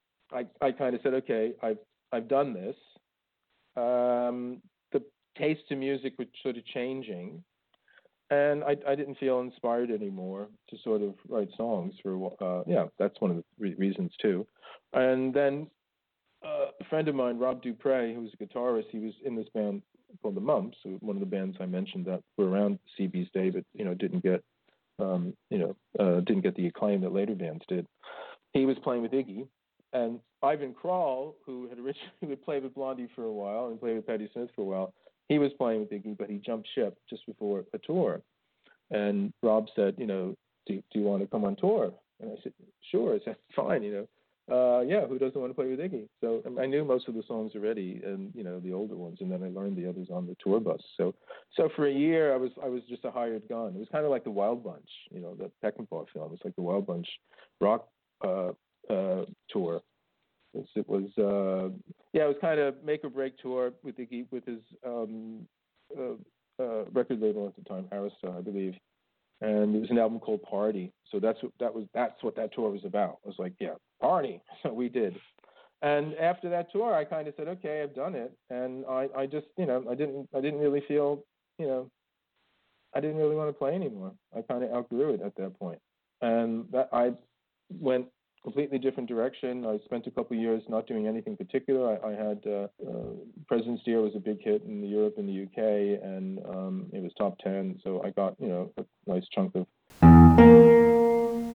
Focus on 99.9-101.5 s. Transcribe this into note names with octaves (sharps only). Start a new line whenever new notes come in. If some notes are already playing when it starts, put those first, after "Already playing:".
E2
A#3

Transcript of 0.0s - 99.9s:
I I kind of said, okay, I've I've done this. Um, the taste in music was sort of changing, and I I didn't feel inspired anymore to sort of write songs for uh, yeah, that's one of the re- reasons too. And then a friend of mine, Rob Duprey, who was a guitarist, he was in this band called the Mumps, one of the bands I mentioned that were around CB's day, but you know didn't get um, you know uh, didn't get the acclaim that later bands did. He was playing with Iggy, and Ivan Kral, who had originally played with Blondie for a while and played with Patti Smith for a while, he was playing with Iggy, but he jumped ship just before a tour. And Rob said, you know, do, do you want to come on tour? And I said, sure. I said, fine, you know uh, yeah, who doesn't want to play with Iggy? So I knew most of the songs already, and you know the older ones, and then I learned the others on the tour bus. So, so for a year, I was I was just a hired gun. It was kind of like the Wild Bunch, you know, the Peckinpah film. It's like the Wild Bunch rock uh, uh, tour. It it was uh, yeah, it was kind of make or break tour with Iggy with his um, uh, uh, record label at the time, Arista, I believe and it was an album called Party. So that's what that was. That's what that tour was about. I was like, yeah, party. So we did. And after that tour, I kind of said, okay, I've done it, and I, I just, you know, I didn't, I didn't really feel, you know, I didn't really want to play anymore. I kind of outgrew it at that point. point, and that I went completely different direction. I spent a couple of years not doing anything particular. I, I had uh, uh, Presence, Dear was a big hit in Europe and the UK, and um, it was top ten. So I got you know a nice chunk of